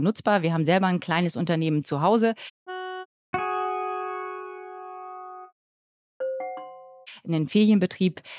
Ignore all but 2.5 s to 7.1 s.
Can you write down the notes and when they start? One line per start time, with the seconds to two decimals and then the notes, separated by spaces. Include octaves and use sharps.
2.68 F#4
3.34 F#4 G#4
6.20 C5
6.40 F#5
6.57 C6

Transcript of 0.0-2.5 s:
nutzbar. Wir haben selber ein kleines Unternehmen zu Hause,